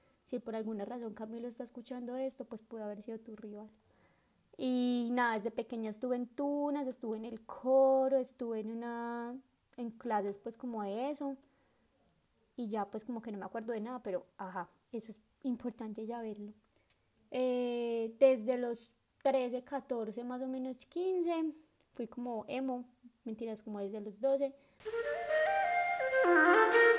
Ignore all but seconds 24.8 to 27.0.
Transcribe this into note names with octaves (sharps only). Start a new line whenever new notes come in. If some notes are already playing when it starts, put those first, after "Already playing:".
A4
A#4
D5
F5
D#5
G5
F5
C5
C5
F4
D#4
F4
A4
A#4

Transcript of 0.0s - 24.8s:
Si por alguna razón Camilo está escuchando esto, pues puede haber sido tu rival. Y nada, desde pequeña estuve en Tunas, estuve en el coro, estuve en una en clases pues como de eso. Y ya pues como que no me acuerdo de nada, pero ajá, eso es importante ya verlo. Eh, desde los 13, 14, más o menos 15, fui como emo, mentiras, como desde los 12,